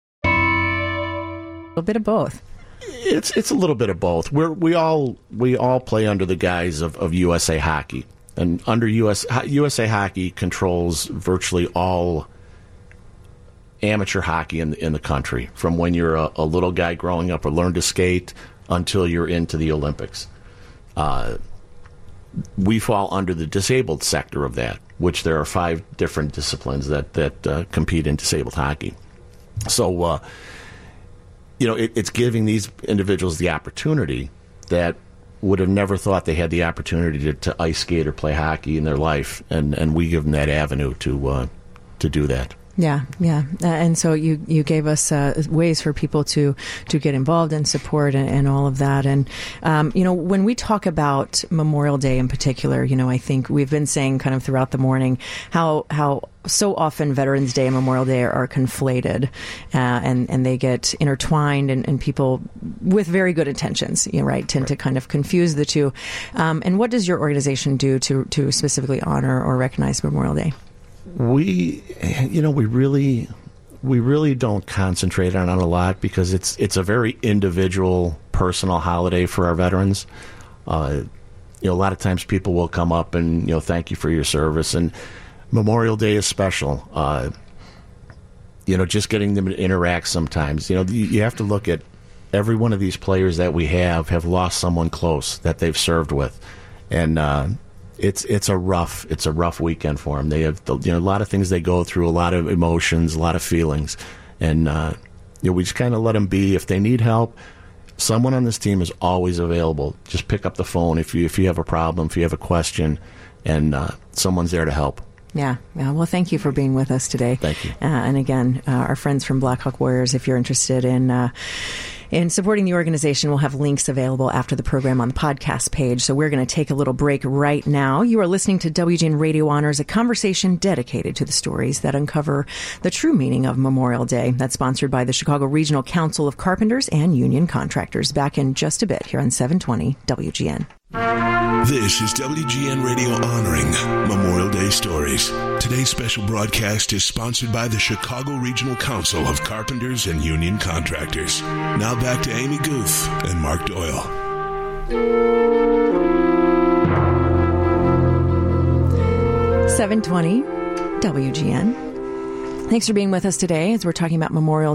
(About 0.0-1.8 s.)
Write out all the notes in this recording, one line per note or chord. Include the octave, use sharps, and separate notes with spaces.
F1 F#2 C4 E4 D5 B5 C6 C#7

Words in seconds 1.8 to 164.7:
a bit of both? It's it's a little bit of both. We're we all we all play under the guise of, of USA Hockey, and under US USA Hockey controls virtually all amateur hockey in the, in the country, from when you're a, a little guy growing up or learn to skate until you're into the Olympics. Uh, we fall under the disabled sector of that, which there are five different disciplines that that uh, compete in disabled hockey. So. Uh, you know, it, it's giving these individuals the opportunity that would have never thought they had the opportunity to, to ice skate or play hockey in their life, and, and we give them that avenue to uh, to do that. Yeah, yeah, uh, and so you you gave us uh, ways for people to to get involved and support and, and all of that. And um, you know, when we talk about Memorial Day in particular, you know, I think we've been saying kind of throughout the morning how how so often Veterans Day and Memorial Day are, are conflated, uh, and and they get intertwined, and, and people with very good intentions, you know, right, tend to kind of confuse the two. Um, and what does your organization do to to specifically honor or recognize Memorial Day? We, you know, we really we really don't concentrate on it a lot because it's it's a very individual, personal holiday for our veterans. Uh, you know, a lot of times people will come up and you know thank you for your service, and Memorial Day is special. Uh, you know, just getting them to interact sometimes. You know, you, have to look at every one of these players that we have have lost someone close that they've served with, and uh, it's it's a rough it's a rough weekend for them. They have the, you know a lot of things they go through, a lot of emotions, a lot of feelings, and uh, you know we just kind of let them be. If they need help, someone on this team is always available. Just pick up the phone if you if you have a problem, if you have a question, and uh, someone's there to help. Yeah, yeah. Well, thank you for being with us today. Thank you. Uh, and again, uh, our friends from Blackhawk Warriors, if you're interested in in supporting the organization, we'll have links available after the program on the podcast page. So we're going to take a little break right now. You are listening to WGN Radio Honors, a conversation dedicated to the stories that uncover the true meaning of Memorial Day. That's sponsored by the Chicago Regional Council of Carpenters and Union Contractors. Back in just a bit here on 720 WGN. This is WGN Radio honoring Memorial Day stories. Today's special broadcast is sponsored by the Chicago Regional Council of Carpenters and Union Contractors. Now back to Amy Guth and Mark Doyle. 720 WGN. Thanks for being with us today as we're talking about Memorial